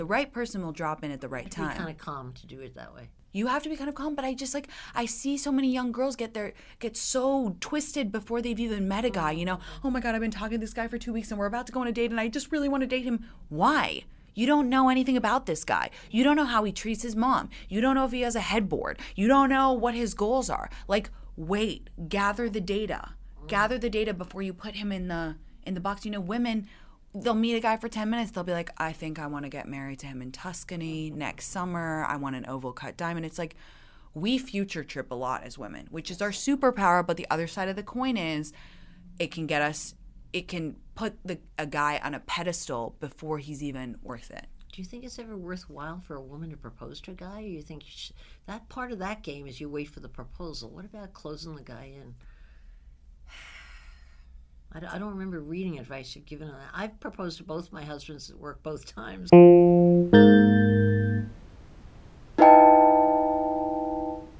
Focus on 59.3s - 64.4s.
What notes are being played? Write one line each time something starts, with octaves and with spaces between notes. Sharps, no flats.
F3
G#2 A#3 G6 A6
D#4 E4 B4 D#5 G5 A5